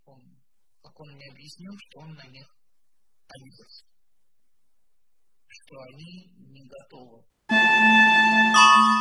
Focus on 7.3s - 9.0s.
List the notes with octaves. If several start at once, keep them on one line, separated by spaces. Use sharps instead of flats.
A3 A5
B5 C#6 D#6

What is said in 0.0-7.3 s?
помню. Как он мне объяснил, что он на них обиделся. Что они не готовы